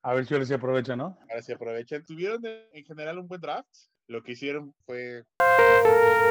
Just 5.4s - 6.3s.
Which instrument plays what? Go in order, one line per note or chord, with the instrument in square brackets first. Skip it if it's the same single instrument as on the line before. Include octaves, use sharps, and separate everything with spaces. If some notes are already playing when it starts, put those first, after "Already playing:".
Already playing: [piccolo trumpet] C5 [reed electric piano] F5
[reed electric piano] A#4
[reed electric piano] A4 [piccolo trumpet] A#4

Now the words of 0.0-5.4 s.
a ver si ahora sí aprovechan, ¿no? Ahora sí aprovechan. Tuvieron en general un buen draft. Lo que hicieron fue